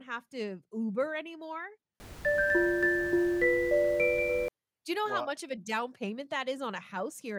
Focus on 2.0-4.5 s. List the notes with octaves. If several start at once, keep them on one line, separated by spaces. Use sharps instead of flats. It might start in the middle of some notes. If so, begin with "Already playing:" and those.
D5 A6
G6
F4 A6
F4 A6
F4
B4 B6
D5
B4 D7
D7
B4